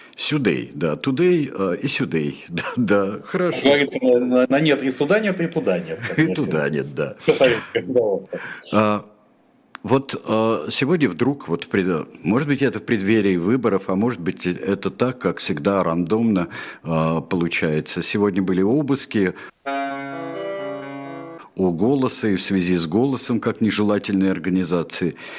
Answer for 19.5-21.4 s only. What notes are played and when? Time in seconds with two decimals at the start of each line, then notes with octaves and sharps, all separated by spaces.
19.66 C#3
19.89 C#3
20.12 E3
20.35 G3
20.58 C#3
20.81 C#3
21.03 E3